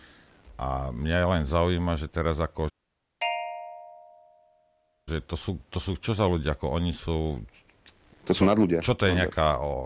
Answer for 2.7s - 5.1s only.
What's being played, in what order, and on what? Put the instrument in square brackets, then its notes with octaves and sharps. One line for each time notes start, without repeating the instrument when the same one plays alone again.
[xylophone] D#5 F5 A#5 D7 D#7 F7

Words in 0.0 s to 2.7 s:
A mňa len zaujíma, že teraz ako,